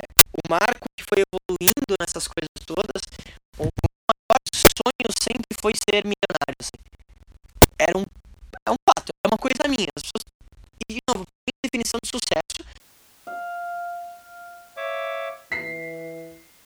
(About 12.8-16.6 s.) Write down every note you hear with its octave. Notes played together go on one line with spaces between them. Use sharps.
F5
C#5 E5 D6
E3 B6 C7